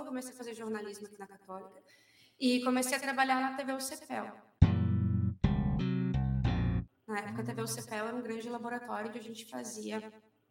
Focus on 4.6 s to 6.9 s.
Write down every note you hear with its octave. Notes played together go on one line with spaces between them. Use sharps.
F#2 A#2 E3 G3
E1 C#2 G3
C3 F#3
C2
A#1 F2 G#2 B2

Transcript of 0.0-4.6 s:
comecei a fazer jornalismo aqui na Católica. E comecei a trabalhar na TV UCPEL.